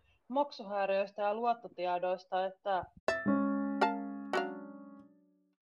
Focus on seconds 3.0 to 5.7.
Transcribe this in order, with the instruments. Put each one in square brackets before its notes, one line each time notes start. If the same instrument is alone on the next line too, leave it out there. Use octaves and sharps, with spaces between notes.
[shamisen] E5 [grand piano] A6
[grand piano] G#3 C#4
[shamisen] A#4 F5 A5
F#3 D4 F5